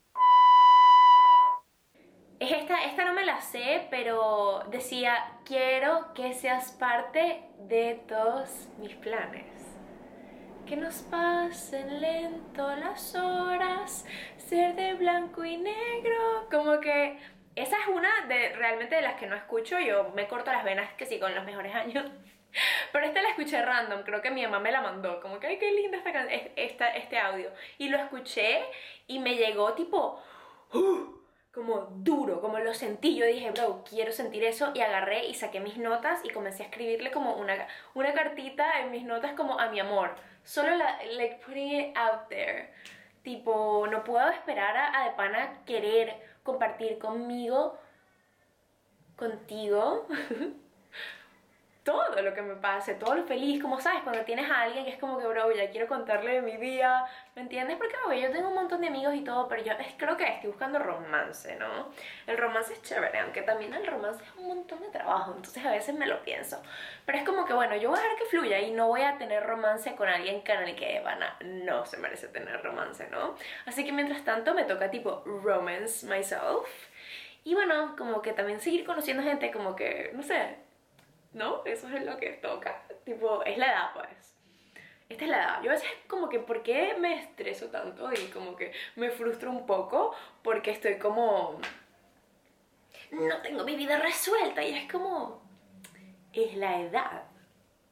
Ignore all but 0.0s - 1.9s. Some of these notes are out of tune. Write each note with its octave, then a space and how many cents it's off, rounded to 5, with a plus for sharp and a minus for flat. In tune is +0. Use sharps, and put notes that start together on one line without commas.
B5 +10